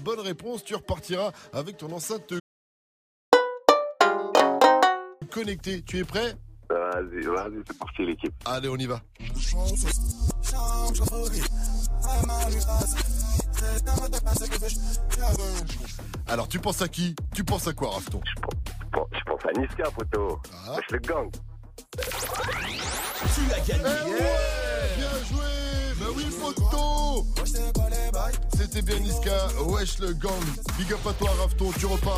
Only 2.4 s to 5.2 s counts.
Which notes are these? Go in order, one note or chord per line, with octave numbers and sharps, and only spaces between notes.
B4
D5
G3 G#3 F4
C#3 F#3 D#5
C4 D#4
F#4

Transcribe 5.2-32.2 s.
connectée. Tu es prêt Vas-y, vas-y, c'est parti l'équipe. Allez, on y va. Alors, tu penses à qui? Tu penses à quoi, Rafton? Bon, je pense à Niska, poteau. Wesh, le gang. Tu as gagné Bien joué Bah oui, photo C'était bien Niska, wesh le gang. Big up à toi, Rafton. Tu repars